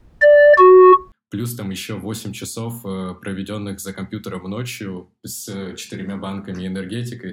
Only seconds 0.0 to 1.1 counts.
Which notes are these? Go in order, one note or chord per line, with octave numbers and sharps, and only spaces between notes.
D5
F#4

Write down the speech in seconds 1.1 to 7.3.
плюс там еще 8 часов, э, проведенных за компьютером ночью с четырьмя банками энергетика и